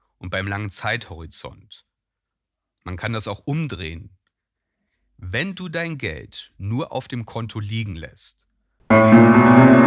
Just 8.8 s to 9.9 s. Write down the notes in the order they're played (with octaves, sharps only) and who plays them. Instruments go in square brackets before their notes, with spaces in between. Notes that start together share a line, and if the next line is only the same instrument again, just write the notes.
[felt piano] A2
A#2
B2
B2
C3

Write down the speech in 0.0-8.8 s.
und beim langen Zeithorizont. Man kann das auch umdrehen. Wenn du dein Geld nur auf dem Konto liegen lässt,